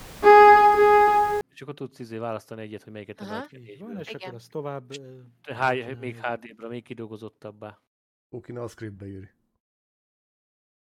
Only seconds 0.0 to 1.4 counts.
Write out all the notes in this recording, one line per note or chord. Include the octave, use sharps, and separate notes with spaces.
G#4
G#4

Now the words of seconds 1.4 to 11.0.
És akkor tudsz izé választani egyet, hogy melyiket emelt ki. Van, és Igen. akkor az tovább... csinálni. még HD-bra, még kidolgozottabbá. Kéne a scriptbe írni.